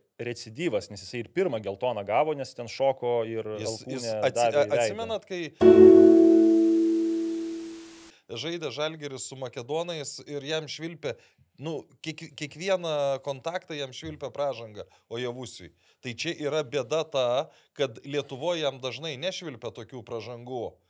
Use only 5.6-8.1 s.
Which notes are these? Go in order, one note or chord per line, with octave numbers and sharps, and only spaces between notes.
A3 E4 F#4